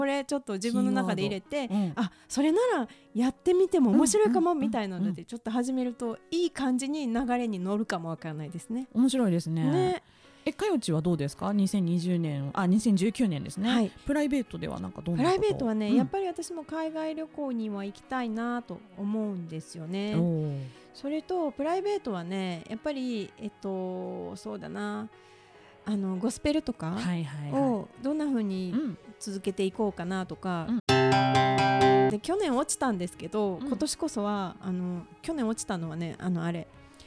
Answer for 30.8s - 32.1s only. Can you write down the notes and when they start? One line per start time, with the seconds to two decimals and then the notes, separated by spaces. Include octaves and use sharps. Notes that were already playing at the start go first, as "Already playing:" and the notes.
30.89 C3 A5
31.12 G3
31.35 C3
31.58 G3
31.81 C3